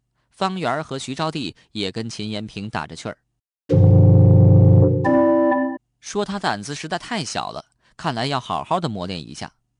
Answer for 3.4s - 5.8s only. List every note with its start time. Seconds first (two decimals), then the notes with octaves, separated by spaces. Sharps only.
3.71 G2 B2 D3 D#3 F3
5.05 C4 E4 D5